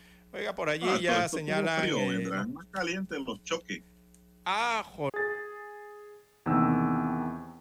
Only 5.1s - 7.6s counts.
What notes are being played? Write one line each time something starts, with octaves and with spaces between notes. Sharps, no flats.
G#4 A6
E2 C3 D#3 A#3 E6